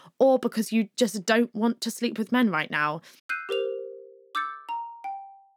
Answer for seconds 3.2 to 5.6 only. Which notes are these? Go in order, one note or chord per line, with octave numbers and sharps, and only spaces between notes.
E6 F#6 G6 C7 D#7
G4 A#4 C5 F7
D6 E6 G6 A6 C#7
A#5
G5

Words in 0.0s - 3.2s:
or because you just don't want to sleep with men right now.